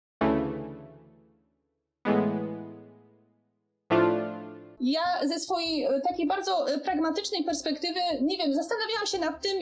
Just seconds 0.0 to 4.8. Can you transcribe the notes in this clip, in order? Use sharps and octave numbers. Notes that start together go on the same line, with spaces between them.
D2 C#3 E3 A3
A2 E3 G#3 B3
A2 F3 A3 D4 F4